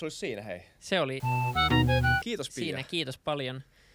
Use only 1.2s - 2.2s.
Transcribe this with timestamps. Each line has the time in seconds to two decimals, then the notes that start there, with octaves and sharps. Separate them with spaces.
1.23 B2 A5
1.55 D#2 F#5 E6
1.70 B2 D#4 A#5
1.87 C5 G#5
2.03 G5 F#6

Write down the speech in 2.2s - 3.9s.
kiitos, Pia. siinä. Kiitos paljon.